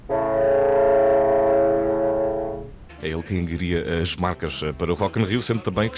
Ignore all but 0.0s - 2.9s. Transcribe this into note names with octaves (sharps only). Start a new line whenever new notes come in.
A2 C#3